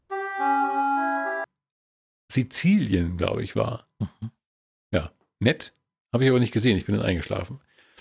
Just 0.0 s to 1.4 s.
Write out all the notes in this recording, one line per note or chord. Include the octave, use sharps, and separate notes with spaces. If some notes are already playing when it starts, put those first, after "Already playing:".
G4
C#4
C#4
E4
G4